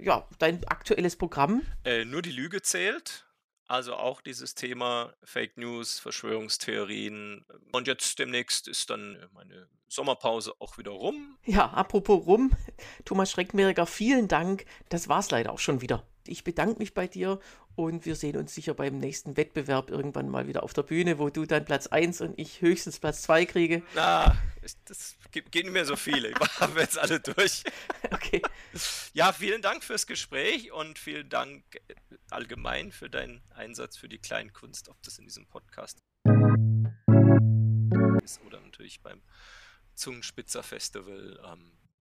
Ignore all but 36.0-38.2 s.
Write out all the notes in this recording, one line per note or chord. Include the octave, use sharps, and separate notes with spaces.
A2 C#3 G#3 B3 D#4
A2 C#3 F#3 C#4 E4
F#3 A3 C#4